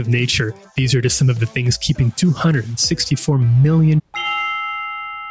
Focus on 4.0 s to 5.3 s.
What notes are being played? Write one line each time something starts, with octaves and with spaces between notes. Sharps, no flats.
G#5 E6 C7 F7 G7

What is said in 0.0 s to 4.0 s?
of nature. These are just some of the things keeping 264 million